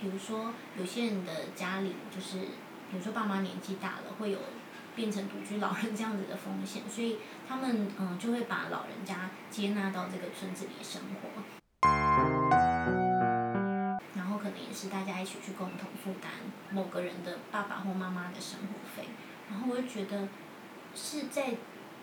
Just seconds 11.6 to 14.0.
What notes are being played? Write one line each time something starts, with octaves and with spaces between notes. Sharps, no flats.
D2 C6
C3
D#3
E2 F#5
B2 F#3
A#2
G3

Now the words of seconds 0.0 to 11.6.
比如说有些人的家里就是，比如说爸妈年纪大了，会有。变成独居老人这样子的风险，所以他们嗯就会把老人家接纳到这个村子里生活，